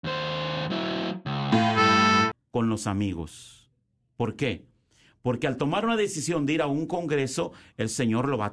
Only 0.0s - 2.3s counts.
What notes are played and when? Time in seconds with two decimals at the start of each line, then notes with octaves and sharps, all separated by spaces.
0.04 D#2 C5
0.70 F#3 E4
1.26 C#2
1.52 A2 F4 F5
1.77 G2 A4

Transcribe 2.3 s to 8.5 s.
con los amigos. ¿Por qué? Porque al tomar una decisión de ir a un congreso, el Señor lo va a